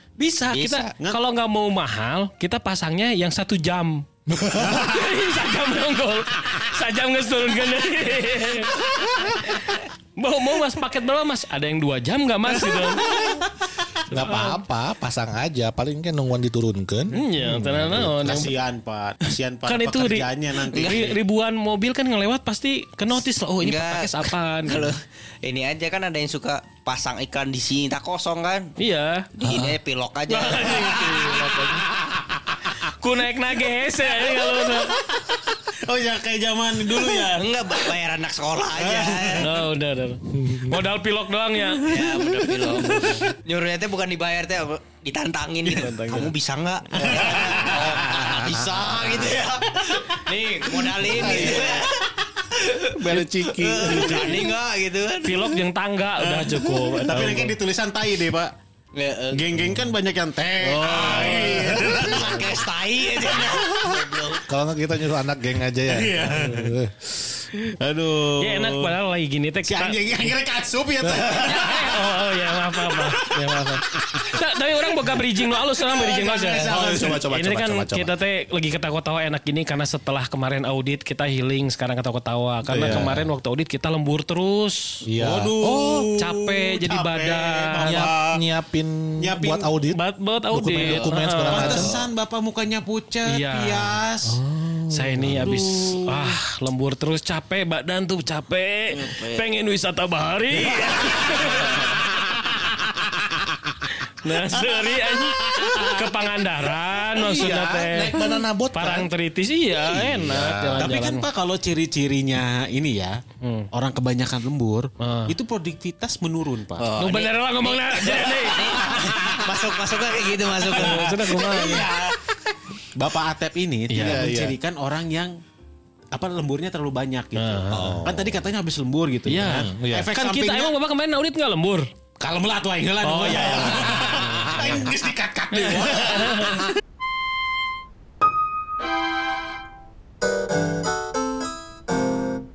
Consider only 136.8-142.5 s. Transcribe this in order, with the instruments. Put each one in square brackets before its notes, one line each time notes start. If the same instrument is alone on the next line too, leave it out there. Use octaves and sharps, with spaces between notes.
[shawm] C6
[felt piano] D#6
[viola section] E4 G5 C6
[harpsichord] A#2 G3 B4 D#5 A#5
G2 D3 E3 G3
F#4 A4 D#5 B5
C4 A4
E4 E5 D#6
G#2 C3 F3 A#3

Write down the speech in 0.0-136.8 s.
Bisa, Bisa. kita kalau nggak mau mahal kita pasangnya yang satu jam. Sajam nonggol, sajam nggak turunkan Mau mau mas paket berapa mas? Ada yang dua jam nggak mas? Gitu. Enggak apa-apa, pasang aja. Paling kan nungguan diturunkan. Iya, tenang naon. Yang- Kasihan Pak. Kasihan Pak kan itu ri- pekerjaannya nanti. ri- ribuan mobil kan ngelewat pasti ke notice lah. Oh ini Enggak. pakai apaan? Kalau ini aja kan ada yang suka pasang iklan di sini tak kosong kan. Iya. Di ini pilok aja. Ku naik ya ini kalau Oh ya kayak zaman dulu ya. Enggak ba- bayar anak sekolah aja. Nah, udah, udah. Modal pilok doang ya. ya udah pilok. Nyuruhnya teh bukan dibayar teh ditantangin gitu. Kamu bisa nggak? Oh, bisa gitu ya. Nih modalin gitu. Bere ciki. Berani nggak gitu kan? Pilok yang tangga udah cukup. Tapi nanti di tulisan tai deh Pak. Ya, eh, Geng-geng kan banyak yang teh. pakai stai aja. Kalau nggak kita nyuruh anak geng aja ya. Iya. Aduh. Ya enak padahal lagi gini teh Si kita. anjing akhirnya kasup ya teh. Oh, oh ya maaf maaf. maaf. Ya maaf. Ta- Tapi orang boga bridging lo halus orang bridging lo aja. Oh, coba coba ini coba kan coba coba. kita teh lagi ketawa-tawa enak gini karena setelah kemarin audit kita healing sekarang ketawa-tawa karena Iya. kemarin waktu audit kita lembur terus. Iya. Waduh. Oh, capek jadi capek, badan. Nyiap, nyiapin, Nyiapin buat audit. Buat buat audit. Dokumen-dokumen Ah. segala macam. Pantesan bapak mukanya pucat, Iya. pias. Saya ini habis ah lembur terus capek badan tuh capek. Pengen wisata bahari. nah, seri aja ke Pangandaran maksudnya Iya, teh. naik banana boat kan? Parang teritis iya, enak jalan-jalan. Tapi kan Pak kalau ciri-cirinya ini ya, orang kebanyakan lembur, Ah. itu produktivitas menurun Pak. Oh, ini- bener lah ngomongnya. Jadi masuk masuk kayak gitu masuk. sudah kumaha. Iya. Bapak Atep ini Iya, tidak iya. mencirikan orang yang apa lemburnya terlalu banyak gitu. Ah. Kan tadi katanya habis lembur gitu Iya. kan. Iya. Efek Kan kita emang Bapak kemarin audit nggak lembur? kalau melat wae heula Oh, iya, iya. Aing geus dikakak deh.